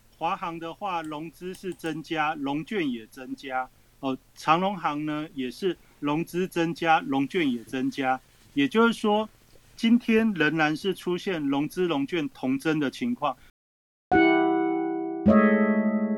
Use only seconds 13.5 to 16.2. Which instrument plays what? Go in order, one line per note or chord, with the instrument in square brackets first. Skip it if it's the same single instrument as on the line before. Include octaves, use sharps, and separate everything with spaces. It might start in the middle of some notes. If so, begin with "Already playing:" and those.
[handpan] E4 G4 F#5
G#3 A3 C#5 D#5 E5